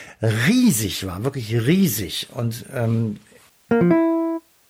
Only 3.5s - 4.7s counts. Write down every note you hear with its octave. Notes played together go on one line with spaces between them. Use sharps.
A#3
F3
E4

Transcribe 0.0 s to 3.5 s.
riesig war, wirklich riesig. Und ähm,